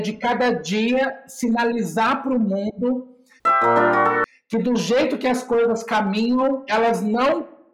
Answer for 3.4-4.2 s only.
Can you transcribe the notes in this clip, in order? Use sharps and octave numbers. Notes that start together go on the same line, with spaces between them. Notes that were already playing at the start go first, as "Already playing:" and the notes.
G4 C5 E5
A#2 A#3
G3 D4 F4
F#4
A4